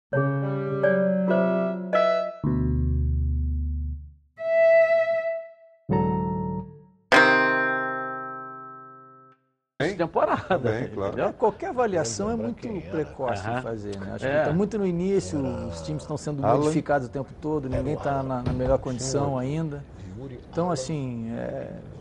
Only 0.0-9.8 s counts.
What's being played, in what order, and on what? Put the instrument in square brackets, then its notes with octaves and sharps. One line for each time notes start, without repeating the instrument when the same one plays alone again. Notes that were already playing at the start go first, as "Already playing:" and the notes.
[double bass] C#3 [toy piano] G#4 C#5
[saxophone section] G3
[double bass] F#3 [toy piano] C#5 D5 G#5
[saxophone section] C3 G3 E5 [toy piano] F4 F#4 C5
[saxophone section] B4 E5 [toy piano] D#5 G#5
[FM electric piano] D2 B2
[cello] E5
[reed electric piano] C2 G#2 D3 F#3 A4 A#5
[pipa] C3 D#3 C4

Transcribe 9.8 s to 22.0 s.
início de temporada. Também, claro. entendeu? Qualquer avaliação é muito precoce Aham. de fazer, né? Acho É. que está muito no início, os times estão sendo Alan. modificados o tempo todo, ninguém está na, na melhor condição ainda. Então, assim, é,